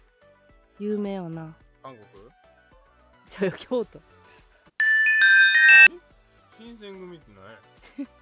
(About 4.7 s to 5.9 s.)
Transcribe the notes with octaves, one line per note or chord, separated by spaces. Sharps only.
A6
D#7
G6
A#6
E7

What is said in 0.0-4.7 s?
有名よな。韓国？じゃあ、京都。